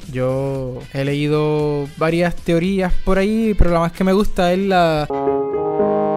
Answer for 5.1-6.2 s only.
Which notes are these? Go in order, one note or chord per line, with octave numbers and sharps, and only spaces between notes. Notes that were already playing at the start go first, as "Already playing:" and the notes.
Already playing: C#3 G#4
G#4
D#3 G#4
G#3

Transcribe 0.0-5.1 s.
Yo he leído varias teorías por ahí, pero la más que me gusta es la,